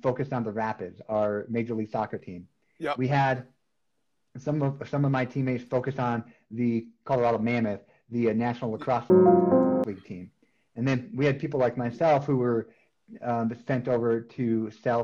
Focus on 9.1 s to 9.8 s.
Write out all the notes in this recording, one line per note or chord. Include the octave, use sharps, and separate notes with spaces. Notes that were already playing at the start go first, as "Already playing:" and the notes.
Already playing: G#2 F#3
F4
C4